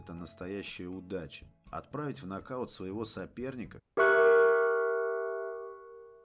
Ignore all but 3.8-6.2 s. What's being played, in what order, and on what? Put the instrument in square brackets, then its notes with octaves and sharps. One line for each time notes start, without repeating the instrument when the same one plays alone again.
[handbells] G4 A#4 E5 C#6 F#6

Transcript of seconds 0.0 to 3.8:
это настоящая удача. Отправить в нокаут своего соперника,